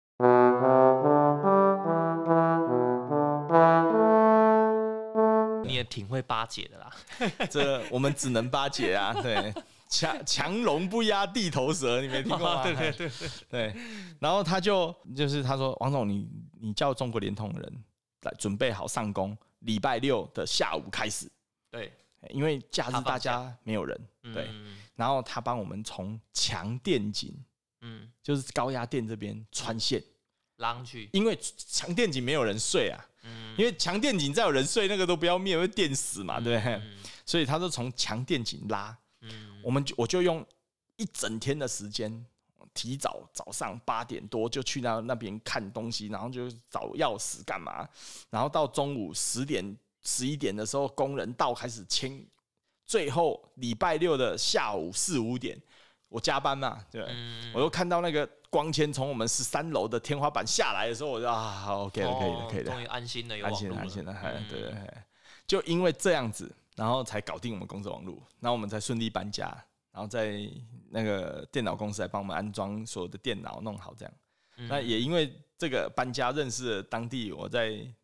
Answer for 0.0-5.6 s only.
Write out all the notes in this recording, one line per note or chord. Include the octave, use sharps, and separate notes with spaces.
B2
C3
D3
G3
E3
E3
B2
D3
E3
A3
A3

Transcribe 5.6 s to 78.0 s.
你也挺会巴结的啦。这我们只能巴结啊，对，强 强龙不压地头蛇，你没听过吗？对对对对。然后他就就是他说，王总，你你叫中国联通的人来准备好上工，礼拜六的下午开始，对，因为假日大家没有人，对。嗯。然后他帮我们从强电井，嗯，就是高压电这边穿线，拉去，因为强电井没有人睡啊，嗯。因为强电井再有人睡，那个都不要灭，会电死嘛，对不对？所以他就从强电井拉，嗯。我们就我就用一整天的时间，提早早上八点多就去那那边看东西，然后就找钥匙干嘛，然后到中午十点十一点的时候，工人到开始清，最后礼拜六的下午四五点，我加班嘛，对，嗯。我又看到那个光纤从我们十三楼的天花板下来的时候，我就啊好，OK 了，可以了，可以了，哦终于安心了，有安心了，安心了，哎嗯。对对对，就因为这样子，然后才搞定我们公司网络，然后我们才顺利搬家，然后在那个电脑公司来帮我们安装所有的电脑，弄好这样。嗯。那也因为这个搬家认识了当地我在